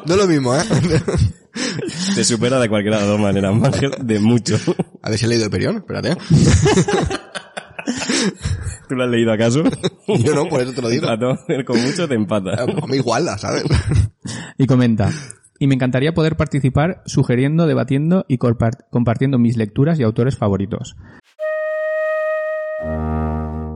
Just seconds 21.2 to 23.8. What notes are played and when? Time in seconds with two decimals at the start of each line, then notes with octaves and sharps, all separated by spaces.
21.40 D#5
22.83 D#2